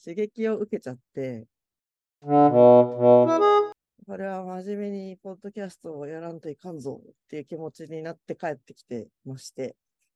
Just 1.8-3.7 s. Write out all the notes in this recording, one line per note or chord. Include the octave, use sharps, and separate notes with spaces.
D3
B2
B2
E4
G#4